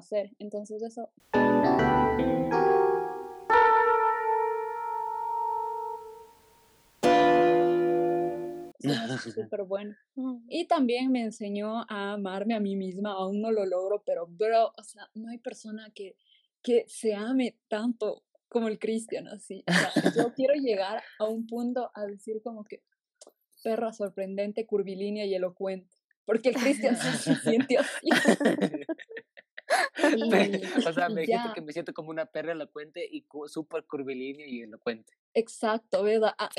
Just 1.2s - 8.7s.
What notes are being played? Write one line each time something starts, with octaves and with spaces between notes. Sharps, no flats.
B2 G#3 D4 G#4 B4 A5
C#3 E4 F#4 G4
D2 B2 A4 B4 G5 B5
E3 C4
F#4 G4 A#4 G#5
A4 A#4
E2 D4 F4 B4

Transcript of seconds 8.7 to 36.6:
eso hace súper bueno. Mm. Y también me enseñó a amarme a mí misma, aún no lo logro, pero bro, o sea, no hay persona que, que se ame tanto como el Cristian, así. O sea, yo quiero llegar a un punto a decir como que perra sorprendente, curvilínea y elocuente, porque el Cristian sí se siente así. O sea, me dijiste ya. que me siento como una perra elocuente y súper curvilínea y elocuente. Exacto, ¿verdad? Ah,